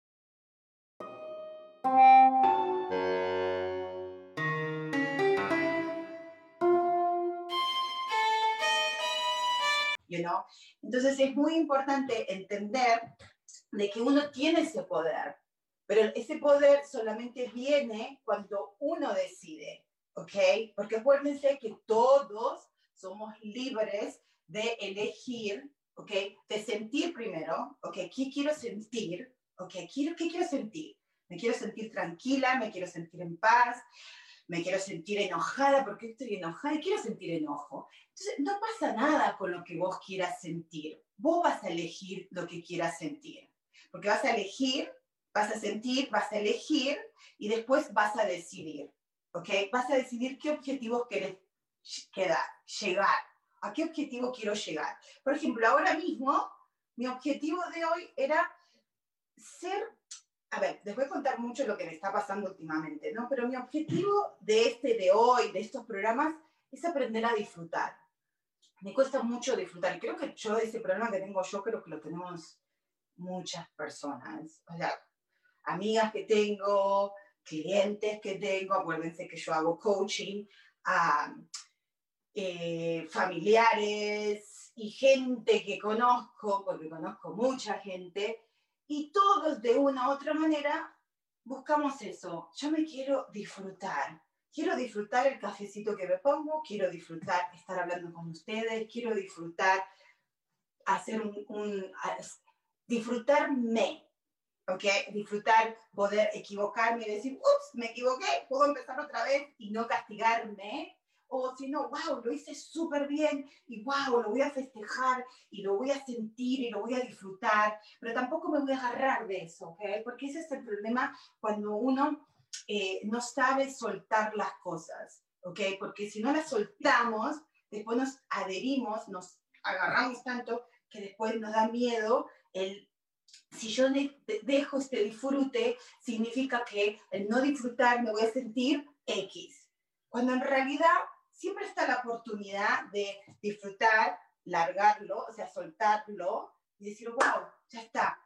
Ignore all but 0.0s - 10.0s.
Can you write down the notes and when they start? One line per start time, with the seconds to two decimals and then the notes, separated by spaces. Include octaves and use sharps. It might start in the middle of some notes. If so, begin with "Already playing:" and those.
1.00 D#5
1.84 C4
2.43 F#4 A5
2.90 F#2
4.37 D#3
4.93 C#4
5.19 G4
5.37 G2
5.50 E4
6.61 F4
7.50 C6
8.09 A4
8.60 D#5
9.00 B5
9.61 D5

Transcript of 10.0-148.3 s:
you know? Entonces es muy importante entender de que uno tiene ese poder, pero ese poder solamente viene cuando uno decide, ¿ok? Porque acuérdense que todos somos libres de elegir, ¿ok? De sentir primero, ¿ok? ¿Qué quiero sentir? ¿Ok? ¿Qué quiero sentir? Me quiero sentir tranquila, me quiero sentir en paz, me quiero sentir enojada, porque estoy enojada y quiero sentir enojo. Entonces, no pasa nada con lo que vos quieras sentir. Vos vas a elegir lo que quieras sentir, porque vas a elegir vas a sentir, vas a elegir y después vas a decidir, ¿ok? Vas a decidir qué objetivos quieres quedar, llegar, a qué objetivo quiero llegar. Por ejemplo, ahora mismo, mi objetivo de hoy era ser, a ver, les voy a contar mucho lo que me está pasando últimamente, ¿no? Pero mi objetivo de este, de hoy, de estos programas, es aprender a disfrutar. Me cuesta mucho disfrutar. Creo que yo, ese problema que tengo yo, creo que lo tenemos muchas personas. O sea, amigas que tengo, clientes que tengo, acuérdense que yo hago coaching, a eh, familiares y gente que conozco, porque conozco mucha gente, y todos de una u otra manera buscamos eso. Yo me quiero disfrutar. Quiero disfrutar el cafecito que me pongo, quiero disfrutar estar hablando con ustedes, quiero disfrutar hacer un, disfrutarme, ¿ok? Disfrutar, poder equivocarme y decir, ups, me equivoqué, puedo empezar otra vez y no castigarme. O si no, wow, lo hice súper bien y wow, lo voy a festejar y lo voy a sentir y lo voy a disfrutar, pero tampoco me voy a agarrar de eso, ¿ok? Porque ese es el problema cuando uno eh, no sabe soltar las cosas, ¿ok? Porque si no las soltamos, después nos adherimos, nos agarramos tanto que después nos da miedo el si yo dejo este disfrute, significa que el no disfrutar me voy a sentir X. Cuando en realidad siempre está la oportunidad de disfrutar, largarlo, o sea, soltarlo y decir, wow, ya está,